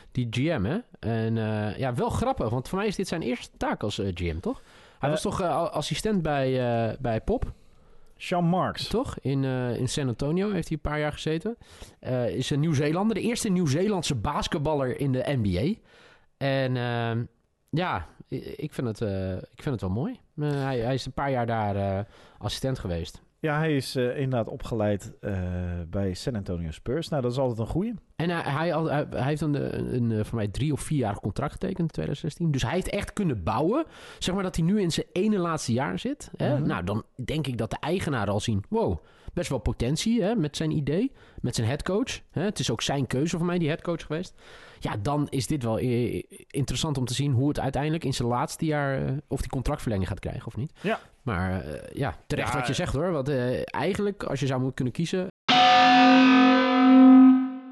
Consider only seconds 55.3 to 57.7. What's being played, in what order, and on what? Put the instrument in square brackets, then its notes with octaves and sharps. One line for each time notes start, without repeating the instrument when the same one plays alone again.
[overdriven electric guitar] C4 F#5